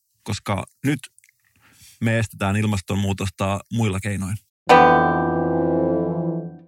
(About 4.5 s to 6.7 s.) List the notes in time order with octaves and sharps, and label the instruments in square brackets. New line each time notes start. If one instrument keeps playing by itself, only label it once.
[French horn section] F2 E3 [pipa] D3 B3 G4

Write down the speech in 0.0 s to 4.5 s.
koska nyt me estetään ilmastonmuutosta muilla keinoin.